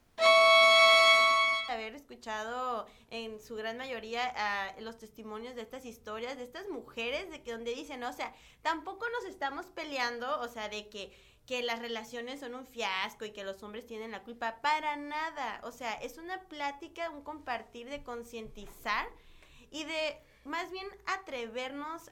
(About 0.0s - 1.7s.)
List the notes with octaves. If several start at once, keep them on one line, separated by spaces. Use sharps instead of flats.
E5 C#6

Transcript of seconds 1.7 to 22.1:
haber escuchado en su gran mayoría uh, los testimonios de estas historias, de estas mujeres, de que donde dicen, o sea, tampoco nos estamos peleando, o sea, de que, que las relaciones son un fiasco y que los hombres tienen la culpa, para nada, o sea, es una plática, un compartir de concientizar y de más bien atrevernos